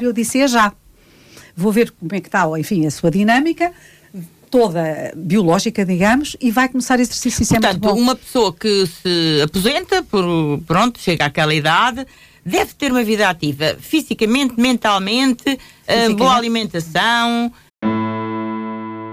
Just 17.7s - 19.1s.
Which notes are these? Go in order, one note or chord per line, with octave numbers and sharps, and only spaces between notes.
A2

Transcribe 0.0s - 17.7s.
Eu disse, é já. Vou ver como é que está, enfim, a sua dinâmica, toda biológica, digamos, e vai começar exercício sempre é Portanto, uma pessoa que se aposenta, por, pronto, chega àquela idade, deve ter uma vida ativa, fisicamente, mentalmente, eh, fisicamente. boa alimentação,